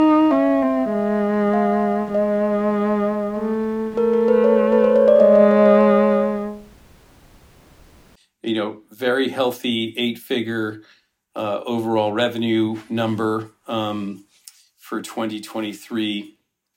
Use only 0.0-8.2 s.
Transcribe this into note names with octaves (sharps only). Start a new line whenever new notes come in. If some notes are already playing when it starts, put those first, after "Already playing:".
Already playing: D#4
C#4 E5
C4
G#3
F5
G#3 D#5
A3
A3 A#4
A#4
B4
C#5
B4
C5
C#5
D5
G#3 D#5
D#5
C#5
C#5
C#5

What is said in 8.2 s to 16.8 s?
you know, very healthy eight figure uh, overall revenue number um, for 2023